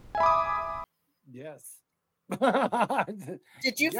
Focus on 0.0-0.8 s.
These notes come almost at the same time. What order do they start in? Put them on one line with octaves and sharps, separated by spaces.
G#5 E5 B5 D6 D#6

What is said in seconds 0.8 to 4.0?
Yes. Did you yeah.